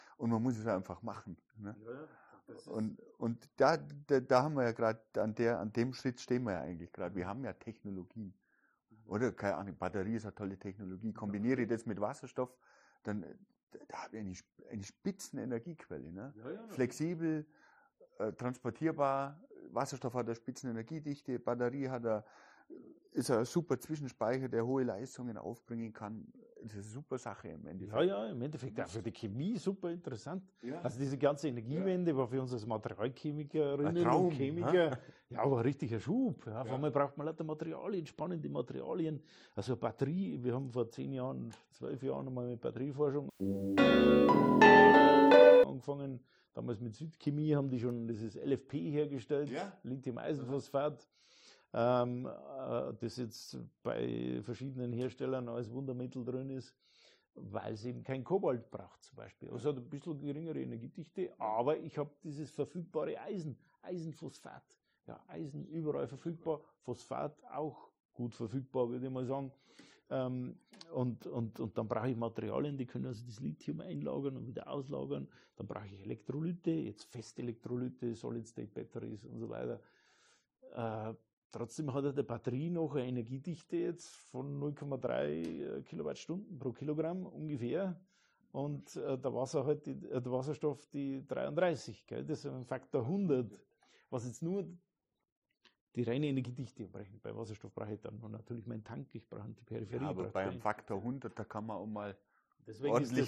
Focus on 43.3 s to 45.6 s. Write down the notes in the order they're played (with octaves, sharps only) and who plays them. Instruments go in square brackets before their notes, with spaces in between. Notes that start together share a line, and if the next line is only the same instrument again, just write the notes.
[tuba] G2
[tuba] D2 [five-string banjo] B3 C#4
[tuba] E1 [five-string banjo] B5
[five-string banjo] G3 G4 G#4 [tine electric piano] A5
[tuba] C#4 [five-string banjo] D4 A4
[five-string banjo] B4 D5